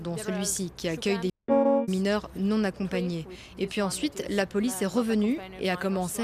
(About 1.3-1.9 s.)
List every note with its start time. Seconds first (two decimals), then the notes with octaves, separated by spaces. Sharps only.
1.48 A#3 C#4
1.65 C#4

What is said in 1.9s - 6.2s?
mineurs non accompagnés. Et puis ensuite, la police est revenue et a commencé